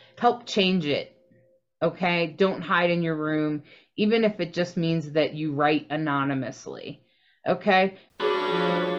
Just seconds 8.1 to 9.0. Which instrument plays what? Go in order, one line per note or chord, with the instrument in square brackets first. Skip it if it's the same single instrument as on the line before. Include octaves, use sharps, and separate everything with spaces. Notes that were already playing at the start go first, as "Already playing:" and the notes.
[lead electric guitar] D4 B4 [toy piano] F#4 G#4 D6 [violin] C#5
[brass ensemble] F3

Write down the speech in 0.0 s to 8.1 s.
Help change it. Okay? Don't hide in your room, even if it just means that you write anonymously. Okay?